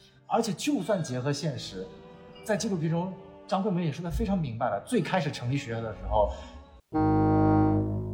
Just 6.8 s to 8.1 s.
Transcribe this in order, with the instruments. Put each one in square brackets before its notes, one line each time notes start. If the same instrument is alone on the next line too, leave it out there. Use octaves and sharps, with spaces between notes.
[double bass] G#1 [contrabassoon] D#3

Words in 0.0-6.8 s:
而且就算结合现实，在纪录片中，张桂梅也说的非常明白了。最开始成立学校的时候，